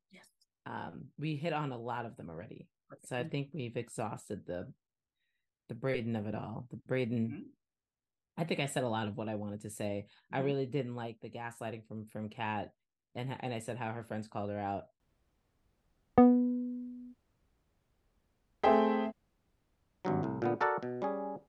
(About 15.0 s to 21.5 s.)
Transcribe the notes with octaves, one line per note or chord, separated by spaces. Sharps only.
B3
A3 C4 G#4 A4 E5 G5
G#1 G2 F#3
C2 A2
A#2 D3 B3
F#4 A4 A#4 D5 F#5 A5
B2
G3 C#4 G#4